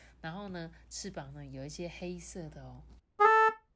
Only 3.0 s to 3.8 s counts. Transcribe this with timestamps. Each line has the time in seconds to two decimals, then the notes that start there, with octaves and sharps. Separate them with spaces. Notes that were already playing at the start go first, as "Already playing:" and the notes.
3.20 G#4
3.24 A4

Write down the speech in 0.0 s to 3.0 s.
然后呢，翅膀呢有一些黑色的哦，